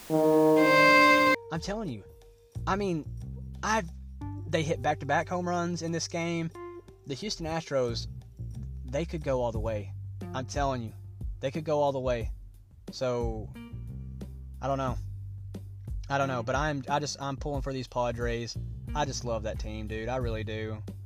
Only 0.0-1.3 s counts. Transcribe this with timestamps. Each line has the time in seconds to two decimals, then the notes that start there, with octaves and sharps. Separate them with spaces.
0.10 D#3
0.62 D4 C5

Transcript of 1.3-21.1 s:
I'm telling you, I mean, I've they hit back-to-back home runs in this game. The Houston Astros, they could go all the way. I'm telling you, they could go all the way. So, I don't know. I don't know, but I'm I just I'm pulling for these Padres. I just love that team, dude. I really do.